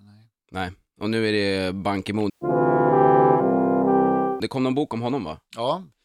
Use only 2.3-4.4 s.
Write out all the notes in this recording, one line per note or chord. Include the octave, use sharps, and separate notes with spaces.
D2 C3 E3 F4
G4
C2 C3 E3 F4
G4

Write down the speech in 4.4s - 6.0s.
Det kom någon bok om honom va? Ja,